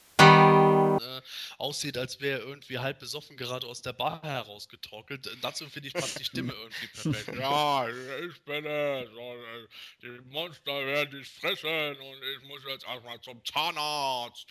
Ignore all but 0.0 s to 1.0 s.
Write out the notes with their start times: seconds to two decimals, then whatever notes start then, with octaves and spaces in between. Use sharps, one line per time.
0.19 D#3 G3 B3